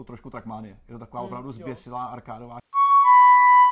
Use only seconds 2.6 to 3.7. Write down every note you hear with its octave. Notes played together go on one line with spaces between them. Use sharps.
C#6
B5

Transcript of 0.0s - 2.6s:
trošku Trackmania. Je to taková hmm, opravdu zběsilá arkádová